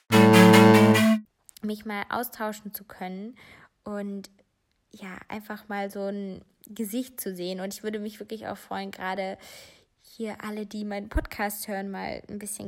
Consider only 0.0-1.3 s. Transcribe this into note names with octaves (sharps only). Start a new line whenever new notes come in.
A2 G3
F#3
G3
G#3
A3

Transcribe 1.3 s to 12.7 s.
mich mal austauschen zu können. Und ja, einfach mal so ein Gesicht zu sehen. Und ich würde mich wirklich auch freuen, gerade hier alle, die meinen Podcast hören, mal ein bisschen